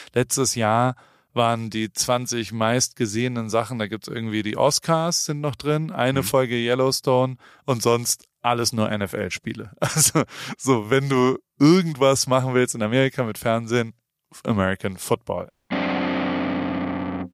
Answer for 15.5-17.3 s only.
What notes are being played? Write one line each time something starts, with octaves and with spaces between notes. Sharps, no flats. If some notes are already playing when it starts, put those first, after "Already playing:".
F#2 C4 D4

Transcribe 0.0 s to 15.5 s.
letztes Jahr waren die 20 meistgesehenen Sachen, da gibt's irgendwie die Oscars sind noch drin, eine mhm. Folge Yellowstone und sonst alles nur NFL-Spiele. Also so, wenn du irgendwas machen willst in Amerika mit Fernsehen, American Football.